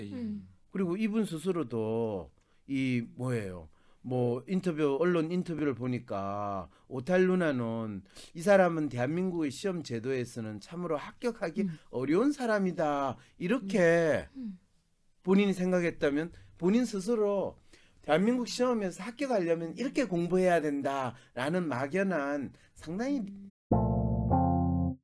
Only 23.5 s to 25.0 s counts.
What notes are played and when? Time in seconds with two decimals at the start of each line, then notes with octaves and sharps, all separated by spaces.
23.71 C2 A#2 F3 A3
24.30 F2 C#3 F3 C4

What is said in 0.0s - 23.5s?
네. 음. 그리고 이분 스스로도 이 뭐예요? 뭐 인터뷰 언론 인터뷰를 보니까 오탈 누나는 이 사람은 대한민국의 시험 제도에서는 참으로 합격하기 어려운 사람이다. 이렇게 본인이 생각했다면 본인 스스로 대한민국 시험에서 합격하려면 이렇게 공부해야 된다라는 막연한 상당히